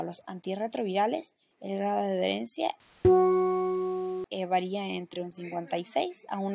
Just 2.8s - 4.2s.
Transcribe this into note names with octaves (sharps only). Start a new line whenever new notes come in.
F#4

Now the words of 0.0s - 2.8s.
a los antirretrovirales, el grado de adherencia